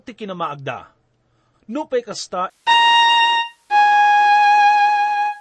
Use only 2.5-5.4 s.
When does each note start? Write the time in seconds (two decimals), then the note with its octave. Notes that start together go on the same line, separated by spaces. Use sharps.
2.67 A#5
3.72 G#5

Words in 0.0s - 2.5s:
ti kinamaagda. No pay kasta